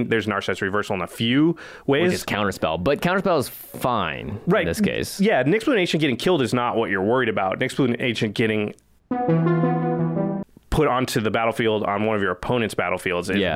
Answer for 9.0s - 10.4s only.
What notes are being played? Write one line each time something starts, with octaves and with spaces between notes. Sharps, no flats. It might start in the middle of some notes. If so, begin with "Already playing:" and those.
B3
E3
F4
B3
B3
E3
G3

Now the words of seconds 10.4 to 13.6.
put onto the battlefield on one of your opponent's battlefields is Yeah.